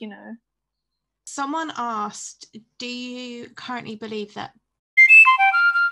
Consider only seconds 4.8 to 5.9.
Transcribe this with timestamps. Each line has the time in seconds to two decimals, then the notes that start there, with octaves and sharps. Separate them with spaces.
4.97 C7
5.09 E7
5.26 C6
5.38 G5
5.53 F6
5.74 F6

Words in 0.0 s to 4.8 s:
you know someone asked do you currently believe that